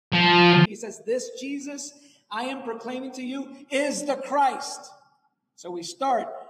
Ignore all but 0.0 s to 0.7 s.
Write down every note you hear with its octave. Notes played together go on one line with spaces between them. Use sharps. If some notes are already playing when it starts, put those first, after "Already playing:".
F3